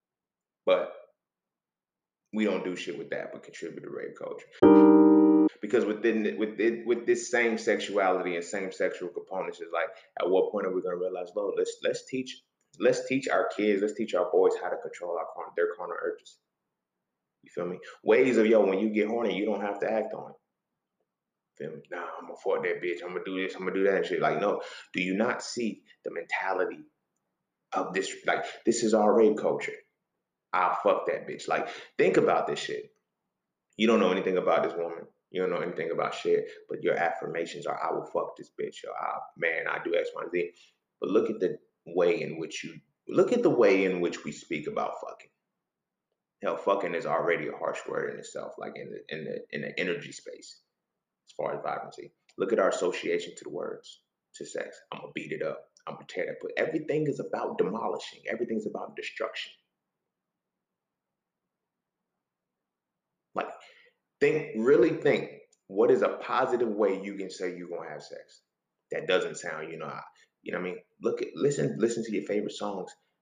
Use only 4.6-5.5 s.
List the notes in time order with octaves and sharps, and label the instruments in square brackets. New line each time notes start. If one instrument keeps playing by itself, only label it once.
[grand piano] G3 D4 G4 A#4 [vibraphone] D#4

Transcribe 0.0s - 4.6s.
But we don't do shit with that, but contribute to rape culture.